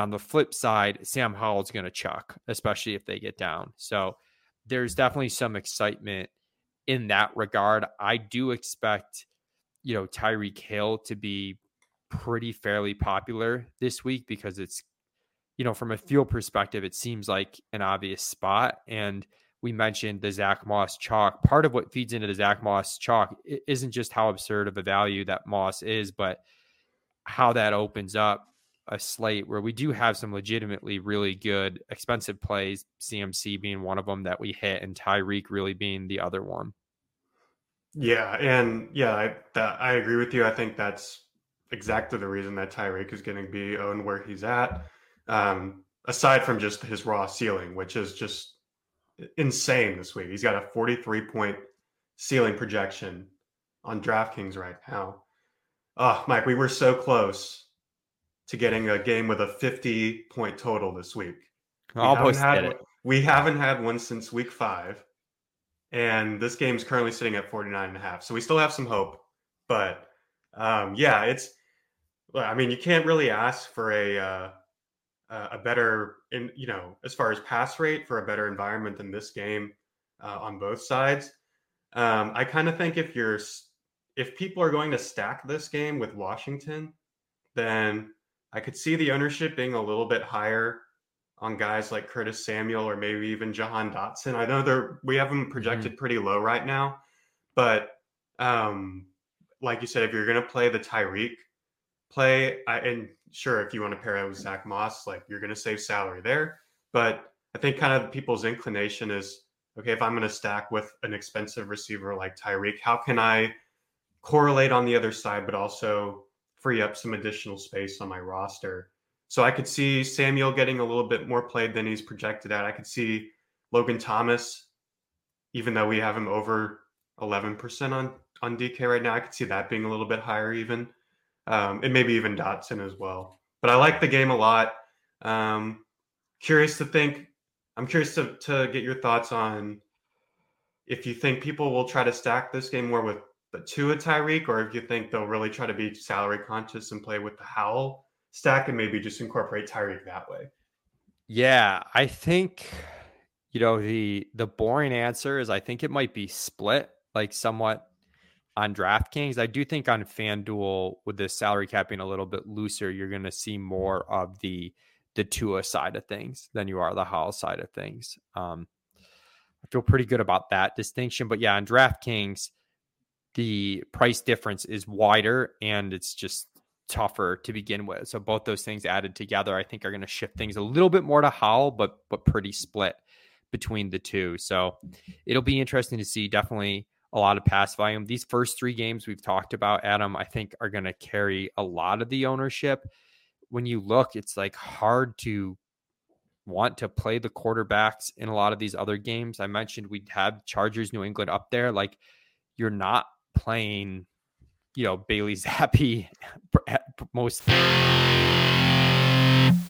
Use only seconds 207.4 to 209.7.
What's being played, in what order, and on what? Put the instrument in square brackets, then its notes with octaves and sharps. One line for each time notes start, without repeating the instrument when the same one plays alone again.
[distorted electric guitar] C3 F3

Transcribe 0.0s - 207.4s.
on the flip side, Sam Howell's going to chuck, especially if they get down. So there's definitely some excitement in that regard. I do expect, you know, Tyreek Hill to be pretty fairly popular this week because it's, you know, from a field perspective, it seems like an obvious spot. And we mentioned the Zach Moss chalk. Part of what feeds into the Zach Moss chalk isn't just how absurd of a value that Moss is, but how that opens up a slate where we do have some legitimately really good expensive plays, CMC being one of them that we hit, and Tyreek really being the other one. Yeah, and yeah, I that, I agree with you. I think that's exactly the reason that Tyreek is getting be owned where he's at. Um, aside from just his raw ceiling, which is just insane this week. He's got a 43 point ceiling projection on DraftKings right now. Oh, Mike, we were so close to getting a game with a 50 point total this week. We Almost haven't had it. We haven't had one since week five. And this game is currently sitting at 49 and a half. So we still have some hope. But um, yeah, it's, I mean, you can't really ask for a, uh, a better in you know as far as pass rate for a better environment than this game uh, on both sides. Um, I kind of think if you're if people are going to stack this game with Washington, then I could see the ownership being a little bit higher on guys like Curtis Samuel or maybe even Jahan Dotson. I know they're we have them projected mm-hmm. pretty low right now, but um, like you said, if you're going to play the Tyreek play. I, and sure, if you want to pair it with Zach Moss, like you're going to save salary there. But I think kind of people's inclination is okay, if I'm going to stack with an expensive receiver like Tyreek, how can I correlate on the other side, but also free up some additional space on my roster? So I could see Samuel getting a little bit more played than he's projected at. I could see Logan Thomas, even though we have him over 11% on, on DK right now, I could see that being a little bit higher even. Um, and maybe even Dotson as well. But I like the game a lot. Um, curious to think I'm curious to, to get your thoughts on if you think people will try to stack this game more with the Tua Tyreek, or if you think they'll really try to be salary conscious and play with the Howell stack and maybe just incorporate Tyreek that way. Yeah, I think you know the the boring answer is I think it might be split, like somewhat on DraftKings. I do think on FanDuel with the salary cap being a little bit looser, you're going to see more of the the Tua side of things than you are the Howell side of things. Um, I feel pretty good about that distinction. But yeah, on DraftKings, the price difference is wider and it's just tougher to begin with. So both those things added together, I think, are going to shift things a little bit more to Howell, but but pretty split between the two. So it'll be interesting to see. Definitely a lot of pass volume. These first three games we've talked about, Adam, I think are going to carry a lot of the ownership when you look, it's like hard to want to play the quarterbacks in a lot of these other games. I mentioned we'd have Chargers, New England up there. Like you're not playing, you know, Bailey Zappe most